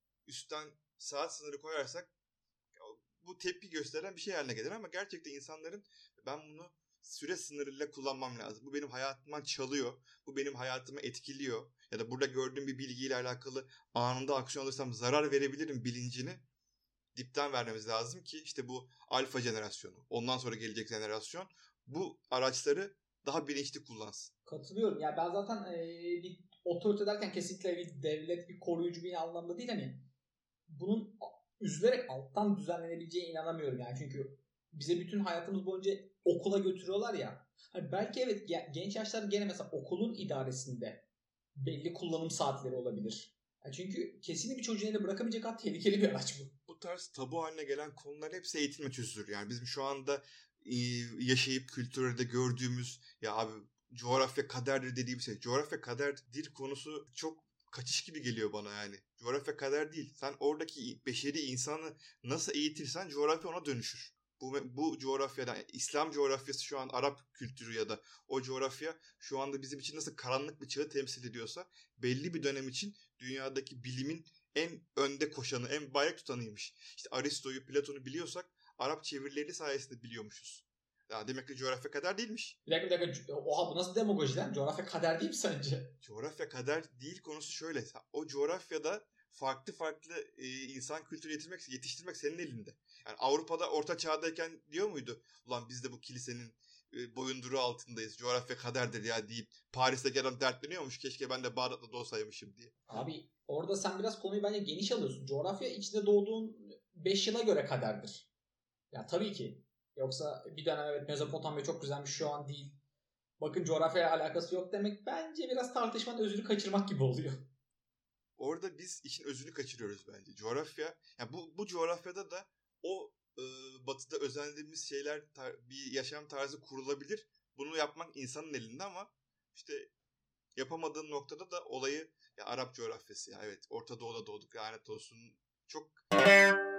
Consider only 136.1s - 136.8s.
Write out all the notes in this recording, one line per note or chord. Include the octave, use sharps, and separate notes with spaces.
G2
C3
G3